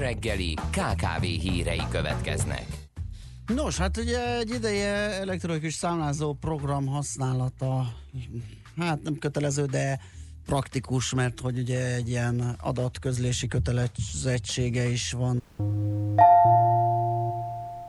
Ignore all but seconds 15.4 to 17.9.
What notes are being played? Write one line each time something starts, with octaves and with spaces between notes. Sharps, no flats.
G#2
F5 A5
A#2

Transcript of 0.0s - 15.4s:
reggeli KKV hírei következnek. Nos, hát ugye egy ideje elektronikus számlázó program használata, hát nem kötelező, de praktikus, mert hogy ugye egy ilyen adatközlési kötelezettsége is van